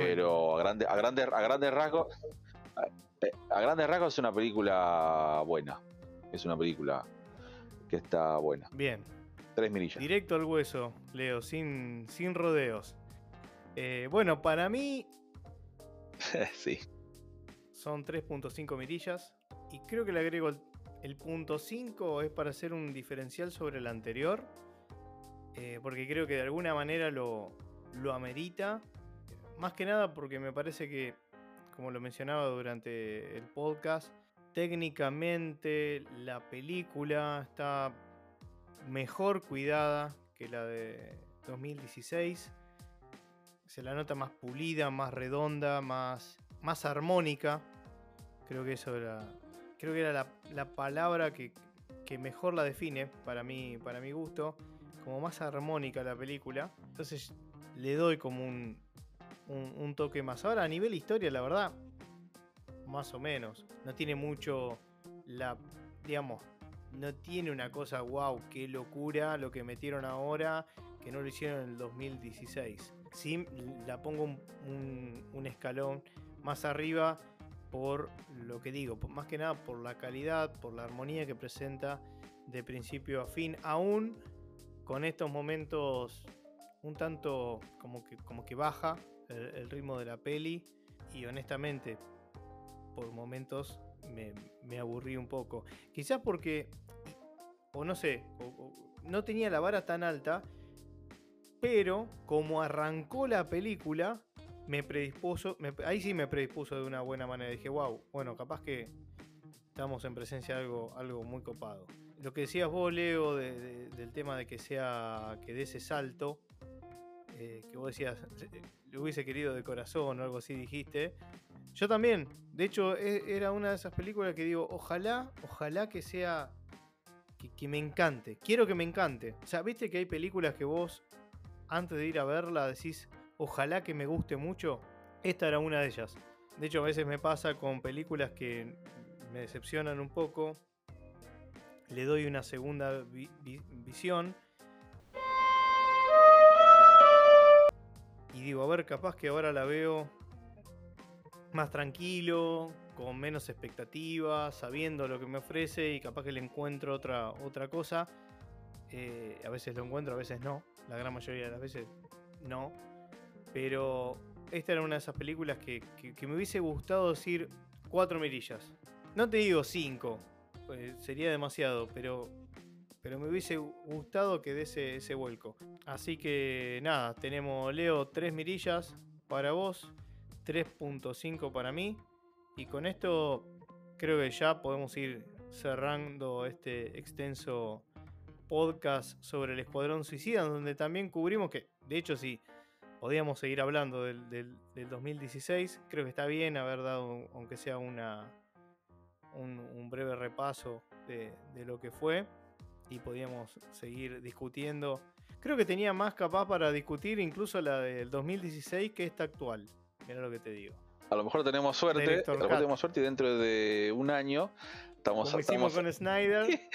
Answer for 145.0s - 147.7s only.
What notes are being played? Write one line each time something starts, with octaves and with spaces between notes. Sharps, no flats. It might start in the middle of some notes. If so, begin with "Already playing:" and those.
C5
D#5
E5
D5